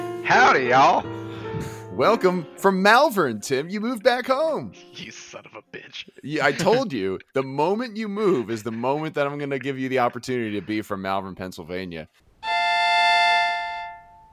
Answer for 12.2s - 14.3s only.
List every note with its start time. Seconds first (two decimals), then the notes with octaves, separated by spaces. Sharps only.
12.45 F5 A5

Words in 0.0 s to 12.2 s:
Howdy, y'all. Welcome from Malvern, Tim. You moved back home. You son of a bitch. Yeah, I told you the moment you move is the moment that I'm going to give you the opportunity to be from Malvern, Pennsylvania.